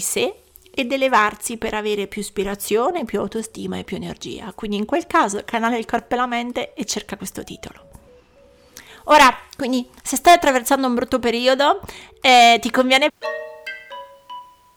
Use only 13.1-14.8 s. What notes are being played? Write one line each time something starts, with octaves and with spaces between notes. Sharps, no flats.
A#4 D5 D#5 A5 C#6 A#6
G6 B6 C7 E7 G7
C#5 B5
B5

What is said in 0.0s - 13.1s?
sé ed elevarsi per avere più ispirazione, più autostima e più energia. Quindi in quel caso canale il corpo e la mente e cerca questo titolo. Ora, quindi, se stai attraversando un brutto periodo, eh, ti conviene